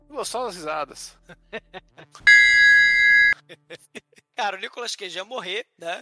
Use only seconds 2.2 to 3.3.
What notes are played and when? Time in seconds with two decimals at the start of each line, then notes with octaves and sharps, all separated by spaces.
2.27 G#6 B6 C7